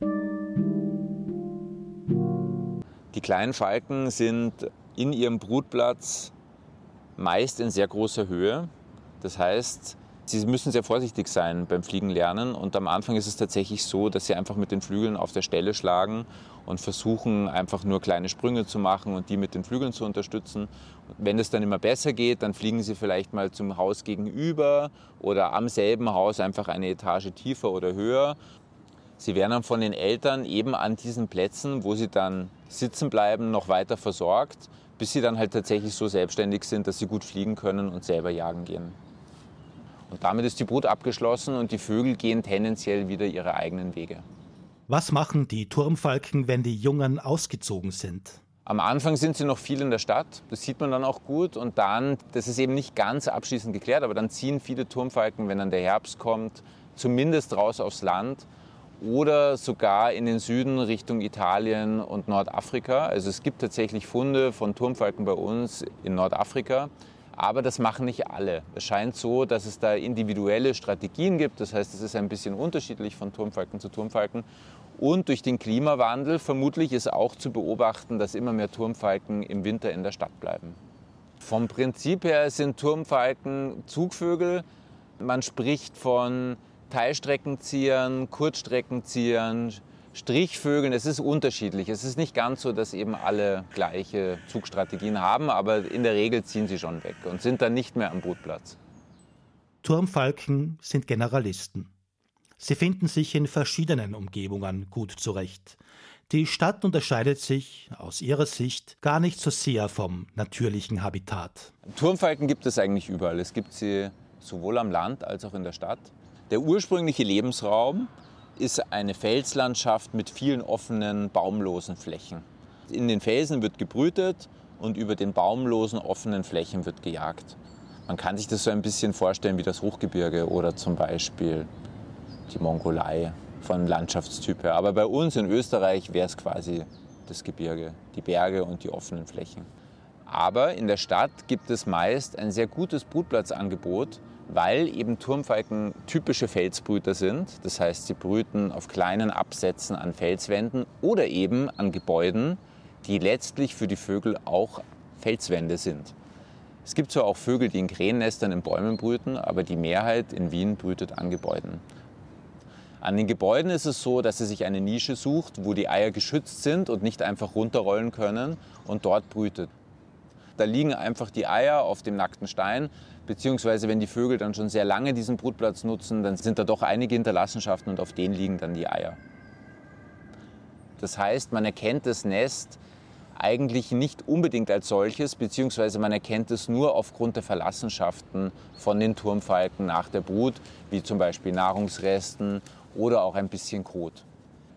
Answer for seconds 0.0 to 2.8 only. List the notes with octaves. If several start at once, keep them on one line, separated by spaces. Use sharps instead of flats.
G3 G#3 D#4 D5
D#3 G3 G#3 E4
F4
A#2 D3 F#3 A#3 F4 F#4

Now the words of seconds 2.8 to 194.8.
Die kleinen Falken sind in ihrem Brutplatz meist in sehr großer Höhe. Das heißt, sie müssen sehr vorsichtig sein beim Fliegen lernen und am Anfang ist es tatsächlich so, dass sie einfach mit den Flügeln auf der Stelle schlagen und versuchen einfach nur kleine Sprünge zu machen und die mit den Flügeln zu unterstützen. Und wenn es dann immer besser geht, dann fliegen sie vielleicht mal zum Haus gegenüber oder am selben Haus einfach eine Etage tiefer oder höher. Sie werden dann von den Eltern eben an diesen Plätzen, wo sie dann sitzen bleiben, noch weiter versorgt bis sie dann halt tatsächlich so selbstständig sind, dass sie gut fliegen können und selber jagen gehen. Und damit ist die Brut abgeschlossen und die Vögel gehen tendenziell wieder ihre eigenen Wege. Was machen die Turmfalken, wenn die Jungen ausgezogen sind? Am Anfang sind sie noch viel in der Stadt, das sieht man dann auch gut. Und dann, das ist eben nicht ganz abschließend geklärt, aber dann ziehen viele Turmfalken, wenn dann der Herbst kommt, zumindest raus aufs Land oder sogar in den Süden Richtung Italien und Nordafrika. Also es gibt tatsächlich Funde von Turmfalken bei uns in Nordafrika. Aber das machen nicht alle. Es scheint so, dass es da individuelle Strategien gibt. Das heißt, es ist ein bisschen unterschiedlich von Turmfalken zu Turmfalken. Und durch den Klimawandel vermutlich ist auch zu beobachten, dass immer mehr Turmfalken im Winter in der Stadt bleiben. Vom Prinzip her sind Turmfalken Zugvögel. Man spricht von Teilstreckenziehern, Kurzstreckenziehern, Strichvögeln. Es ist unterschiedlich. Es ist nicht ganz so, dass eben alle gleiche Zugstrategien haben, aber in der Regel ziehen sie schon weg und sind dann nicht mehr am Brutplatz. Turmfalken sind Generalisten. Sie finden sich in verschiedenen Umgebungen gut zurecht. Die Stadt unterscheidet sich aus ihrer Sicht gar nicht so sehr vom natürlichen Habitat. Turmfalken gibt es eigentlich überall. Es gibt sie sowohl am Land als auch in der Stadt. Der ursprüngliche Lebensraum ist eine Felslandschaft mit vielen offenen, baumlosen Flächen. In den Felsen wird gebrütet und über den baumlosen, offenen Flächen wird gejagt. Man kann sich das so ein bisschen vorstellen wie das Hochgebirge oder zum Beispiel die Mongolei von Landschaftstyp her. Aber bei uns in Österreich wäre es quasi das Gebirge, die Berge und die offenen Flächen. Aber in der Stadt gibt es meist ein sehr gutes Brutplatzangebot, weil eben Turmfalken typische Felsbrüter sind. Das heißt, sie brüten auf kleinen Absätzen an Felswänden oder eben an Gebäuden, die letztlich für die Vögel auch Felswände sind. Es gibt zwar auch Vögel, die in Krähennestern in Bäumen brüten, aber die Mehrheit in Wien brütet an Gebäuden. An den Gebäuden ist es so, dass sie sich eine Nische sucht, wo die Eier geschützt sind und nicht einfach runterrollen können und dort brütet. Da liegen einfach die Eier auf dem nackten Stein, beziehungsweise wenn die Vögel dann schon sehr lange diesen Brutplatz nutzen, dann sind da doch einige Hinterlassenschaften und auf denen liegen dann die Eier. Das heißt, man erkennt das Nest eigentlich nicht unbedingt als solches, beziehungsweise man erkennt es nur aufgrund der Verlassenschaften von den Turmfalken nach der Brut, wie zum Beispiel Nahrungsresten oder auch ein bisschen Kot.